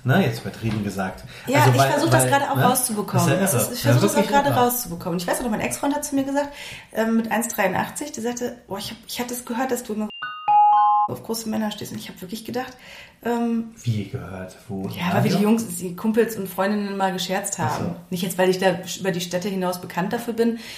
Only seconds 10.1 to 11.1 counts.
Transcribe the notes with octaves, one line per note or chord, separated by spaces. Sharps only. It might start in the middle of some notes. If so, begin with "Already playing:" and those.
Already playing: F7
D#6 F#6
G#5
C6 F#6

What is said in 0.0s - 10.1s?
Ne, jetzt übertrieben gesagt. Ja, Also, ich versuche das gerade auch ne, rauszubekommen. Das ist ja Das ich versuche das auch gerade rauszubekommen. Ich weiß noch, mein Ex-Freund hat zu mir gesagt, ähm, mit 1,83, der sagte, oh, ich, hab, ich hatte es gehört, dass du immer